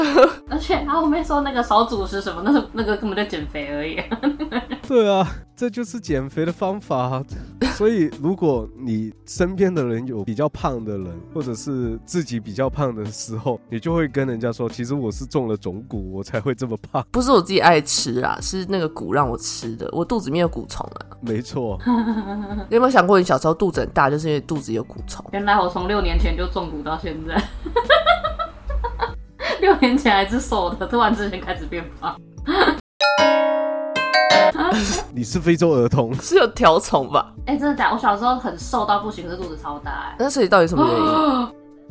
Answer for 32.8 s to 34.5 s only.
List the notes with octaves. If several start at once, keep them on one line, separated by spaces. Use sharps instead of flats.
D5 G#5 F6
C#4 D#4 C#5 B5
C5
D#5 F#5 G6
F#3 G#3 D#4 D5 D#5 F5